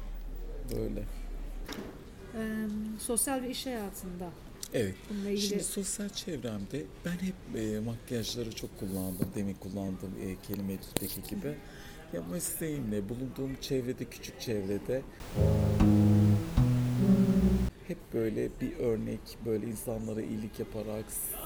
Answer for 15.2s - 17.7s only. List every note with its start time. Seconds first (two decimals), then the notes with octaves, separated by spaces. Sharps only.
15.33 D#2 G#2
15.80 G#2 E3
16.57 B2
16.96 C#3 F#3 G3
17.34 B1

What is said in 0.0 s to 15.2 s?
Böyle. Ee, sosyal ve iş hayatında Evet. bununla ilgili Şimdi sosyal çevremde ben hep e, makyajları çok kullandım. Demin kullandığım e, kelimedeki gibi. Ya mesleğimle bulunduğum çevrede, küçük çevrede